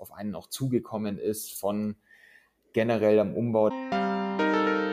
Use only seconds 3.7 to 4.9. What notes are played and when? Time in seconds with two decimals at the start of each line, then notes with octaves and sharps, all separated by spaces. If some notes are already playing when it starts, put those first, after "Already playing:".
Already playing: C4 A#5
3.92 G3 F5
4.39 D#4 A#4
4.54 A4
4.67 A#4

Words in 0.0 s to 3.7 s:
auf einen auch zugekommen ist von generell am Umbau